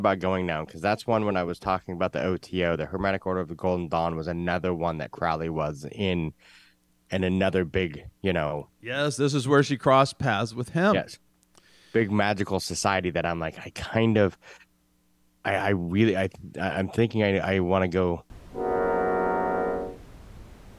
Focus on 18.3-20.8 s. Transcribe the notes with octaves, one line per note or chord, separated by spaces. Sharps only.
A#1 F#2 F#3 B3 A#4